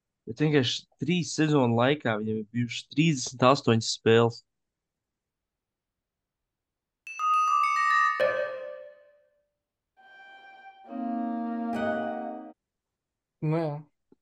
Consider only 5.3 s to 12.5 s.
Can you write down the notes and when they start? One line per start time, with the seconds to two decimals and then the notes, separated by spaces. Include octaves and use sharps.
7.07 E7
7.19 D#6
7.34 E7
7.48 D6
7.64 C#7
7.76 A#6
7.91 A6
8.20 C5 D5
10.00 G5
10.87 A#3 C4 D#4 C#5
11.73 G4 D#5 F#5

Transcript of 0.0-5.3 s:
bet vienkārši trīs sezonu laikā viņam ir bijušas 38 spēles